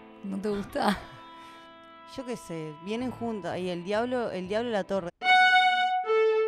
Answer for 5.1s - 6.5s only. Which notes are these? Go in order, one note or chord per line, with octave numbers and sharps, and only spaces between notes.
F#5
A4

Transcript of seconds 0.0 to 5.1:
¿No te gusta? Yo qué sé, vienen juntas y el diablo, el diablo y la torre.